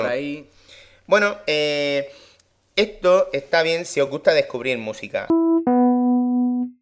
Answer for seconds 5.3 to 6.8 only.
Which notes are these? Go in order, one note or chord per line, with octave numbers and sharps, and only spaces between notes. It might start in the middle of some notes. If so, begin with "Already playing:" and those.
Already playing: E4
B3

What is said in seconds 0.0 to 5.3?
Por ahí. Bueno, eh, esto está bien si os gusta descubrir música.